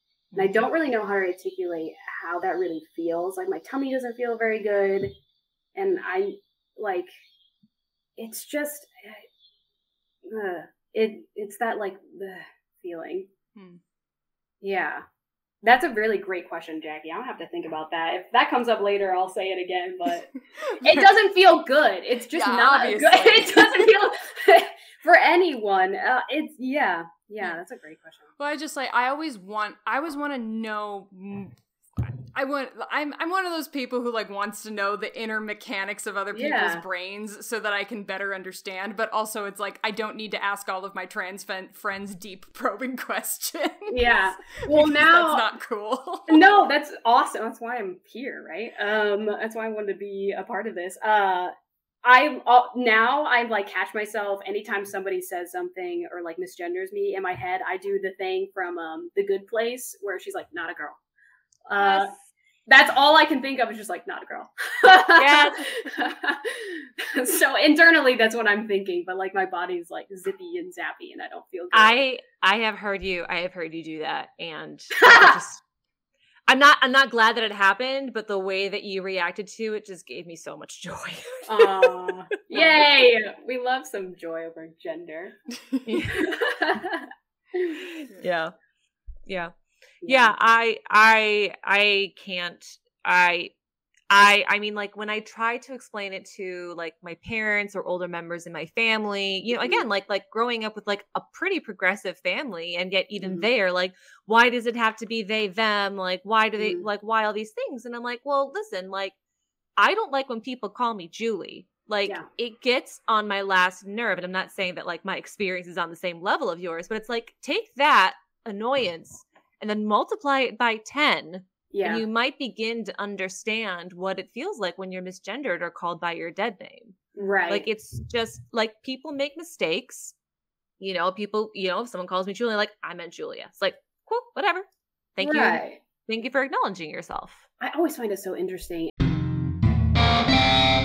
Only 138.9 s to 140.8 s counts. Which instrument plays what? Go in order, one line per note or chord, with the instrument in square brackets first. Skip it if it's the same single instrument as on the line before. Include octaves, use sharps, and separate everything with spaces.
[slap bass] F2 C3 D#3
D#2 A2
[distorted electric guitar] D2 A#3
[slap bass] D1 F#2 C4 [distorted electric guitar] E5 G5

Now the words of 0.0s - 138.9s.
And I don't really know how to articulate how that really feels. Like my tummy doesn't feel very good, and I'm like it's just uh, it it's that like the feeling. Hmm. Yeah. That's a really great question, Jackie. I don't have to think about that. If that comes up later, I'll say it again, but it doesn't feel good. It's just yeah, not obviously. good. It doesn't feel for anyone. Uh, it's yeah, yeah. That's a great question. Well, I just like I always want. I always want to know. I want. I'm. I'm one of those people who like wants to know the inner mechanics of other people's yeah. brains so that I can better understand. But also, it's like I don't need to ask all of my trans friends deep probing questions. Yeah. Well, now that's not cool. no, that's awesome. That's why I'm here, right? Um, that's why I wanted to be a part of this. Uh, I now I like catch myself anytime somebody says something or like misgenders me in my head. I do the thing from um, The Good Place where she's like, "Not a girl." Uh, yes. That's all I can think of is just like, "Not a girl." yeah. so internally, that's what I'm thinking, but like my body's like zippy and zappy, and I don't feel good. I I have heard you. I have heard you do that, and just I'm not I'm not glad that it happened, but the way that you reacted to it just gave me so much joy. uh, yay! We love some joy over gender. yeah. Yeah. Yeah, I I I can't I I I mean like when I try to explain it to like my parents or older members in my family, you know, mm-hmm. again, like like growing up with like a pretty progressive family and yet even mm-hmm. there like why does it have to be they them? Like why do they mm-hmm. like why all these things? And I'm like, "Well, listen, like I don't like when people call me Julie. Like yeah. it gets on my last nerve and I'm not saying that like my experience is on the same level of yours, but it's like take that annoyance and then multiply it by 10 yeah. And you might begin to understand what it feels like when you're misgendered or called by your dead name. Right. Like it's just like people make mistakes. You know, people, you know, if someone calls me Julia, like, I meant Julia. It's like, cool, whatever. Thank right. you. Thank you for acknowledging yourself. I always find it so interesting.